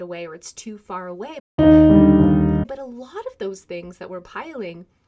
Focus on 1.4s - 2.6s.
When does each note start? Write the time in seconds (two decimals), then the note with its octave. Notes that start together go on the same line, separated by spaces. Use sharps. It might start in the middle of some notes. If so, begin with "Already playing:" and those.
1.58 D#2 D#4
1.90 D3 G3
2.19 D#2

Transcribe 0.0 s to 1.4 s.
away or it's too far away.